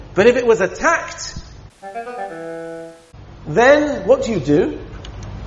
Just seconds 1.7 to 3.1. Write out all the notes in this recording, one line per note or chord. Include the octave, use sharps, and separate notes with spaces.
G3
A#3
B3
G3
E3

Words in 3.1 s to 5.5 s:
then what do you do?